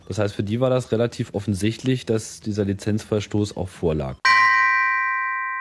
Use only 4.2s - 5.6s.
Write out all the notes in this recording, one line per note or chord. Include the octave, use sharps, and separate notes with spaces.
C6 G6 A#6 B6 D7